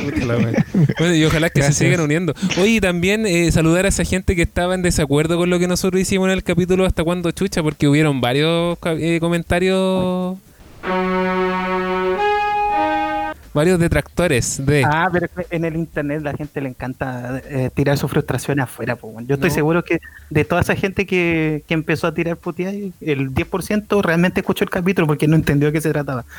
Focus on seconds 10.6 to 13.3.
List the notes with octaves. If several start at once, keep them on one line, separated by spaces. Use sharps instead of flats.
F#3
G#4 G#5
D#4